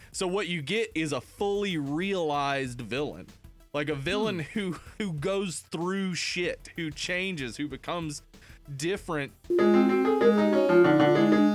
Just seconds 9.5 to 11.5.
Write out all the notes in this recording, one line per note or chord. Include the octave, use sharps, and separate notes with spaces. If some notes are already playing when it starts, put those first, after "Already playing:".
Already playing: F4
G#3
C4
F4
C4 F#4
G#4 A4
G#3 A#4
G#4
D#4 G4
C#4 F#4
F3 F4
D3 D#4
D3
F4
G#3 E4
D#4
G#3 D4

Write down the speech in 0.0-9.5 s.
So what you get is a fully realized villain. Like a villain hmm. who who goes through shit, who changes, who becomes different